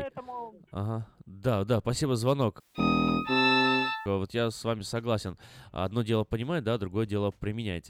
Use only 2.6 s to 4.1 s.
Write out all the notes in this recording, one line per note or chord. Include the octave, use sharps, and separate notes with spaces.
E1 D#6
C3 A5 E6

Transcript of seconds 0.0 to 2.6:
поэтому- Ага. Да, да, спасибо за звонок.